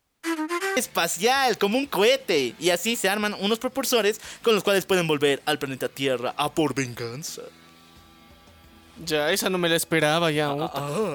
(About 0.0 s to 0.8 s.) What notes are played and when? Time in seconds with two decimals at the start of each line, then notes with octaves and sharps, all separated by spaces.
0.25 E4
0.37 D#4
0.49 F4
0.61 G4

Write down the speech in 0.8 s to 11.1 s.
espacial, como un cohete. Y así se arman unos propulsores con los cuales pueden volver al planeta Tierra a por venganza. Ya, esa no me la esperaba ya. Uta, ah.